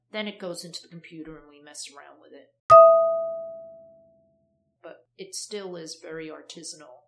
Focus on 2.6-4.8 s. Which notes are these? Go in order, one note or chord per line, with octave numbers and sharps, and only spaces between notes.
E5 D#6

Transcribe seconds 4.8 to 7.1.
But it still is very artisanal.